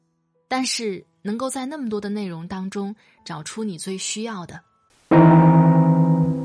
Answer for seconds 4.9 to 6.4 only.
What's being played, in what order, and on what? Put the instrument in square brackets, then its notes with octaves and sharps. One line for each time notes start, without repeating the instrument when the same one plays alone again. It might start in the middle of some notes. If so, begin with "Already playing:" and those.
[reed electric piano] D#3 E3 C4 B4 A#5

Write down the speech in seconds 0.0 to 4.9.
但是，能够在那么多的内容当中找出你最需要的，